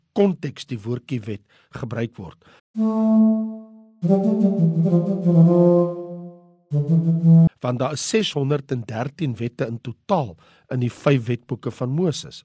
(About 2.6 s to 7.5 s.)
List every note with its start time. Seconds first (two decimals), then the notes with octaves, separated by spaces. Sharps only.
2.76 A3
4.02 F3
4.08 G3
4.24 A3
4.40 G3
4.57 E3
4.74 E3
4.83 G3
4.90 F3
5.06 G3
5.23 F3
5.33 E3
5.45 F3
6.71 D3
6.88 E3
7.04 E3
7.20 E3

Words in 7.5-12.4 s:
want daar is 613 wette in totaal in die 5 wetboeke van Moses.